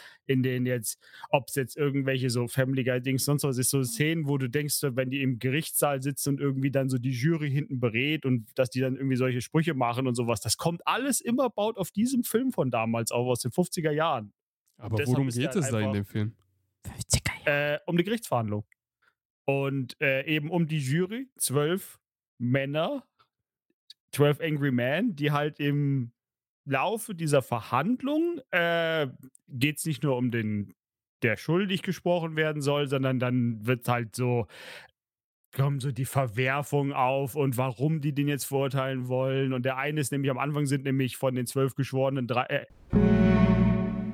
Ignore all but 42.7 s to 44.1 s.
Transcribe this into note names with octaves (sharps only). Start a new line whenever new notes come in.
A#1 F#3 G#3 A3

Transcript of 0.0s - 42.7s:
in den jetzt, ob es jetzt irgendwelche so Family Guy Dings sonst was ist, so Szenen, wo du denkst, wenn die im Gerichtssaal sitzen und irgendwie dann so die Jury hinten berät und dass die dann irgendwie solche Sprüche machen und sowas, das kommt alles immer baut auf diesem Film von damals auf, aus den 50er Jahren, Aber worum geht es da in dem Film? 50er Jahre. äh, um die Gerichtsverhandlung. Und äh, eben um die Jury, zwölf Männer, 12 Angry Men, die halt im Laufe dieser Verhandlung äh, geht es nicht nur um den, der schuldig gesprochen werden soll, sondern dann wird halt so, kommen so die Verwerfung auf und warum die den jetzt verurteilen wollen. Und der eine ist nämlich am Anfang sind nämlich von den zwölf Geschworenen drei, äh,